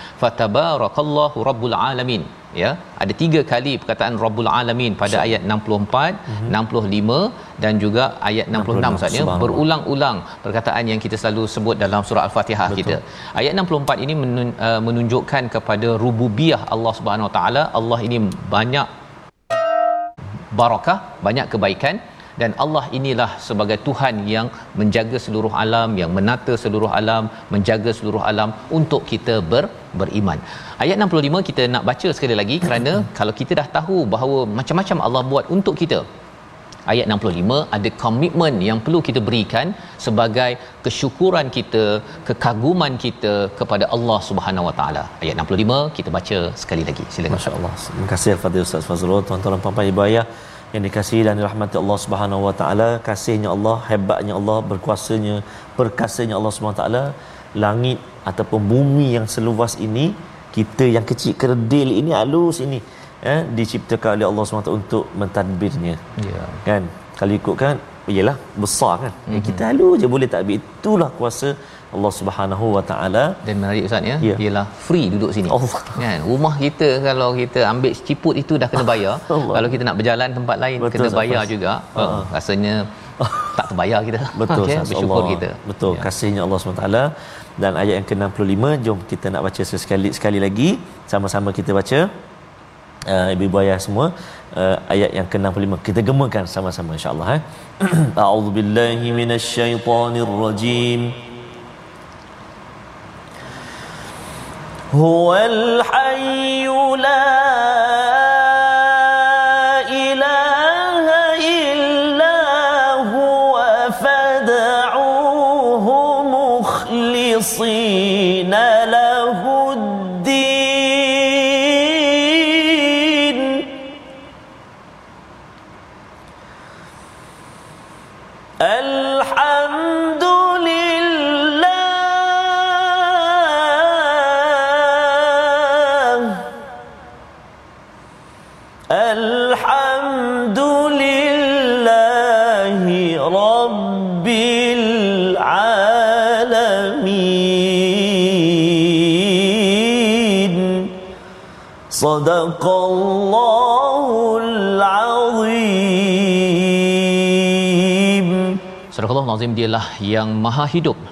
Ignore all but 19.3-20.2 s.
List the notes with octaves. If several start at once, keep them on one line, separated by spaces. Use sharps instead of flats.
D#4 E5 F5